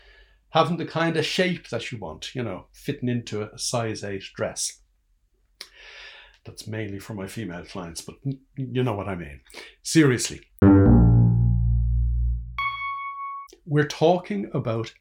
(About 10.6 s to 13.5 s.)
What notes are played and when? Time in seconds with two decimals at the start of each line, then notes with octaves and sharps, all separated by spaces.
10.62 G2
10.86 A#1
12.58 C#6